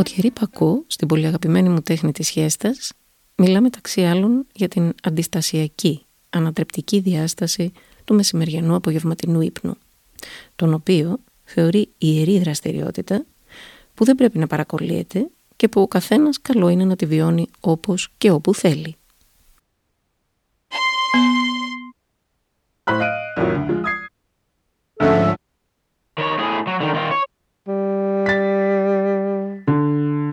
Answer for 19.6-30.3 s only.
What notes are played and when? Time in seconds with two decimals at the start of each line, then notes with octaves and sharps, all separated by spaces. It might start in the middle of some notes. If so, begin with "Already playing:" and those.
20.73 C6
21.14 B3
22.87 A2 C5 B5 F#6
23.00 D#5 F5 F#6 D7 D#7
23.36 C2 F2 A2 D#3 F3 F#3
23.55 D2
23.69 F3 G#3 F4
23.84 D#6 G#6 C7
25.00 D2 G#2 F3 A3 C#4 A4 E5 F#5
26.18 D#3 C#5
26.38 A2 G#4
26.67 F#3
26.81 D3 D#3
26.94 D#3 F4
27.11 C#5
27.68 G3
28.26 A6 B6
29.68 D3